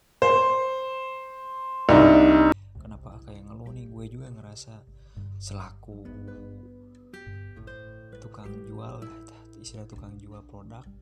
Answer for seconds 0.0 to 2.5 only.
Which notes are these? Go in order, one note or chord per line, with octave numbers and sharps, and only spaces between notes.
C5
C2 D4 D#4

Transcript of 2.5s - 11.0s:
kenapa kayak ngeluh nih? Gue juga ngerasa selaku tukang jual istilah tukang jual produk